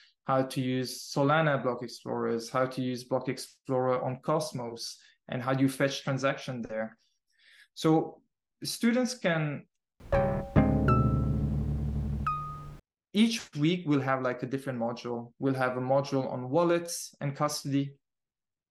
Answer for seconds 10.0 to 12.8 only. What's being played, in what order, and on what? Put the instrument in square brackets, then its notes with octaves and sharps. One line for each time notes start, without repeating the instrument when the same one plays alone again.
[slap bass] D1 C3 G3 [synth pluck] C#5 G5
[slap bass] C#2 A2 [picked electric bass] D3 G#3 C4
[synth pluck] B2 E6
D#6